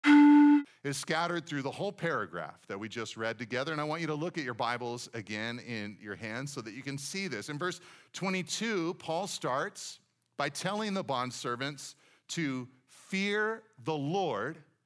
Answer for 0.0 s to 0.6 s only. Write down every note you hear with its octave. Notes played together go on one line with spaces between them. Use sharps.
D4